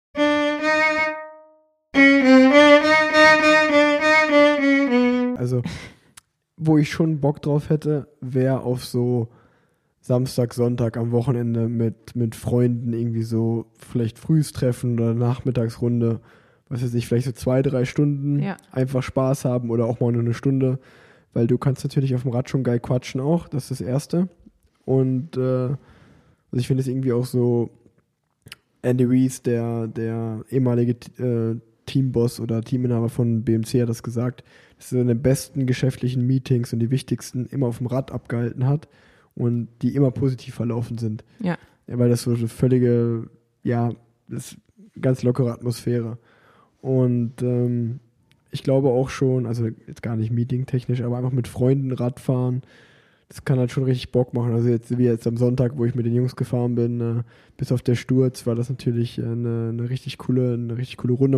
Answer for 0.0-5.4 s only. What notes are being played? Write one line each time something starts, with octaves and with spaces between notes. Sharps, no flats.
D4
D#4
C#4
C4
D4
D#4
D#4
D#4
D4
D#4
D4
C#4
B3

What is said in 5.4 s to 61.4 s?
Also, wo ich schon Bock drauf hätte, wäre auf so Samstag, Sonntag am Wochenende mit, mit Freunden irgendwie so vielleicht frühs treffen oder Nachmittagsrunde, was weiß ich, vielleicht so zwei, drei Stunden ja. einfach Spaß haben oder auch mal nur eine Stunde. Weil du kannst natürlich auf dem Rad schon geil quatschen auch, das ist das Erste. Und äh, also ich finde es irgendwie auch so, Andy Rees, der, der ehemalige äh, Teamboss oder Teaminhaber von BMC, hat das gesagt, dass er seine besten geschäftlichen Meetings und die wichtigsten immer auf dem Rad abgehalten hat und die immer positiv verlaufen sind. Ja. ja weil das so eine völlige, ja, das ganz lockere Atmosphäre. Und ähm, ich glaube auch schon, also jetzt gar nicht meetingtechnisch, aber einfach mit Freunden Radfahren, das kann halt schon richtig Bock machen. Also jetzt wie jetzt am Sonntag, wo ich mit den Jungs gefahren bin, äh, bis auf der Sturz, war das natürlich eine, eine richtig coole, eine richtig coole Runde.